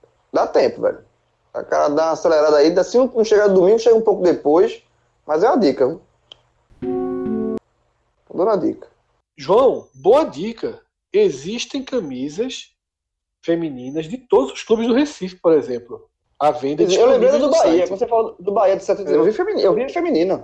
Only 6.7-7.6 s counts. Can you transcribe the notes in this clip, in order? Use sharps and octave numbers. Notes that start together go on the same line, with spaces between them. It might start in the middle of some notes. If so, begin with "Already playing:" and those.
C4 F#4
A3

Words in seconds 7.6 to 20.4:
Tô dando a dica. João, boa dica. Existem camisas femininas de todos os clubes do Recife, por exemplo a venda de Eu lembrei do Bahia, quando você falou do Bahia de 70 eu vi feminino, eu vi feminina.